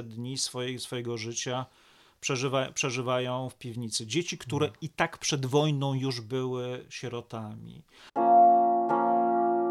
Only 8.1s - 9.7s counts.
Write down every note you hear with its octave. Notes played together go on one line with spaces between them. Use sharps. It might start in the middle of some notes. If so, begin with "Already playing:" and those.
F3 A#3 C#4
F3 A#3 C#4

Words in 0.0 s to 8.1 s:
dni swojej, swojego życia przeżywa, przeżywają w piwnicy. Dzieci, które hmm. i tak przed wojną już były sierotami.